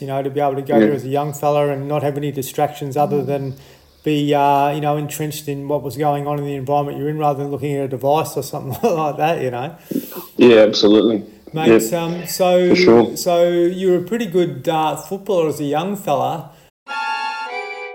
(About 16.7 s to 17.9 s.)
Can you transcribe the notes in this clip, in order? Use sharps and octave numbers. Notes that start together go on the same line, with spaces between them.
G#5 A5 C#6 F6
G4 G#4 B4 F#5 D7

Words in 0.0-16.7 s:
You know, to be able to go yeah. there as a young fella and not have any distractions other than be uh, you know entrenched in what was going on in the environment you're in, rather than looking at a device or something like that. You know. Yeah, absolutely. Mate, yeah, um, so sure. so you were a pretty good uh, footballer as a young fella.